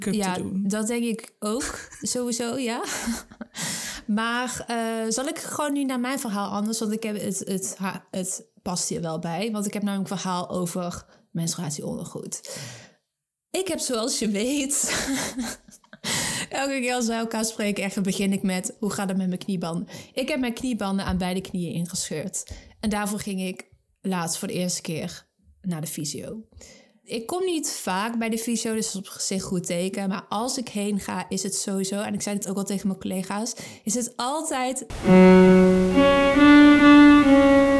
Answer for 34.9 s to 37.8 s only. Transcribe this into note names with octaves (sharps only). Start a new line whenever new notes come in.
F#3
C#4
D4
D4
C#4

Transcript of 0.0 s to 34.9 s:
cup ja, te doen. dat denk ik ook. Sowieso, ja. maar eh, zal ik gewoon nu naar mijn verhaal anders? Want ik heb het, het, het past hier wel bij. Want ik heb namelijk een verhaal over menstruatieondergoed. Ik heb zoals je weet... Elke keer als wij elkaar spreken, echt, begin ik met... hoe gaat het met mijn kniebanden? Ik heb mijn kniebanden aan beide knieën ingescheurd. En daarvoor ging ik laatst voor de eerste keer naar de fysio. Ik kom niet vaak bij de fysio, dus op zich goed teken. Maar als ik heen ga, is het sowieso... en ik zei het ook al tegen mijn collega's... is het altijd